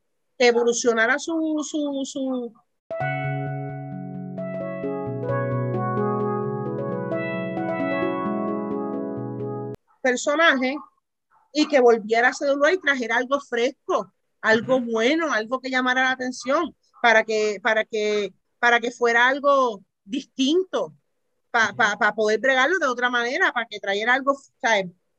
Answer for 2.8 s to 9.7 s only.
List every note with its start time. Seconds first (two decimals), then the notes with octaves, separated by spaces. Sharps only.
2.91 E5
3.00 C#3 F#5
3.24 C#3
3.46 C#3
3.69 C#3
3.92 F#3
4.14 F#3
4.37 F#3 E5
4.54 E5
4.60 E4 C#5
4.83 C#4 G#4
5.06 B2
5.23 B4
5.29 B2 C#5
5.51 B2
5.74 G#3 F#4
5.97 G#3 G#4
6.20 G#3 G#4
6.43 C#3
6.65 E4 B4
6.78 C#5
6.88 F#3 B4
7.11 E4 E5
7.34 F#3
7.57 E4 F#5
7.69 E5
7.80 C#4 E5
7.91 C#5
8.02 E4 F#4
8.25 G#3
8.48 E4 G#4
8.71 C#4 G#4
8.93 C#4 B4
9.17 B2
9.39 B2 G#4